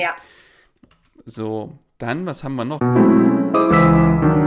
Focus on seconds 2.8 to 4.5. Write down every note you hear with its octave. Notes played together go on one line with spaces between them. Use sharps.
B2
F#3 G#3 A3 C4 E4 F#4
C#4
E4 G#4 C5 D#5 D6 D#6
C#2 E3 C5 E6 B6
D#3 F#3 D4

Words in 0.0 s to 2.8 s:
Ja. So, dann, was haben wir noch?